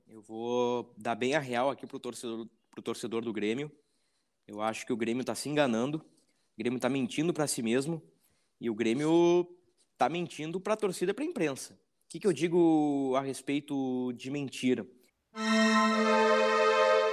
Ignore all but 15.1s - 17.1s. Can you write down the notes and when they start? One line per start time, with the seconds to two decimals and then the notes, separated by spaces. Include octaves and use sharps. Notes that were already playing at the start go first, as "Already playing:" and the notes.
15.33 A3 C6 E6 A#6
15.89 A4 C5 D#5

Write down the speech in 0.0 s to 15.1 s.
Eu vou dar bem a real aqui pro torcedor, pro torcedor do Grêmio. Eu acho que o Grêmio está se enganando. O Grêmio está mentindo para si mesmo E o Grêmio tá mentindo para a torcida e para a imprensa. O que, que eu digo a respeito de mentira?